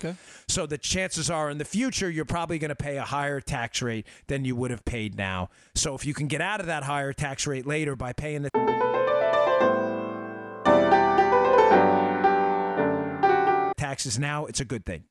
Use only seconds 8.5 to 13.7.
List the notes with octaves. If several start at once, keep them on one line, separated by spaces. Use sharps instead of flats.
C2 B2 A3 A4
A4
B4
C5
D5
E5
D5
C5
A2 G3 B3 E4 C5
E2 B2 G3 C4 E4 D5
G4
G4
B4
C5
B4
A4
G2 F#3 B3 D4 G4
G4
F#2 D3 A3 D4
G4
F#4
G4